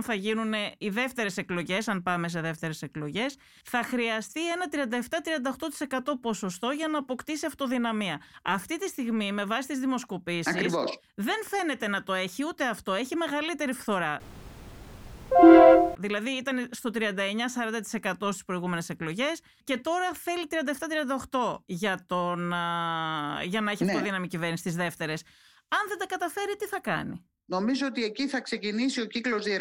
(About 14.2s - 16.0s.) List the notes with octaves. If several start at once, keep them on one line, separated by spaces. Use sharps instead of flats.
E4 F#4 C5 F5